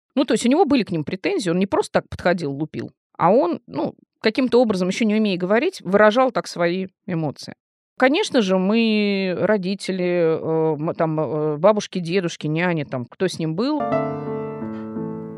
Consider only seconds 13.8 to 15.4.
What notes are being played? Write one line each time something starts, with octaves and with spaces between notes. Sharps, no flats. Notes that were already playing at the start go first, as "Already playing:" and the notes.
Already playing: D3 A3 D5 F5
D3 E5
A3
A2
E3 A3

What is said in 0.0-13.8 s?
Ну, то есть у него были к ним претензии, он не просто так подходил, лупил, а он, ну, каким-то образом, еще не умея говорить, выражал так свои эмоции. Конечно же, мы, родители, э, там, э, бабушки, дедушки, няни, там, кто с ним был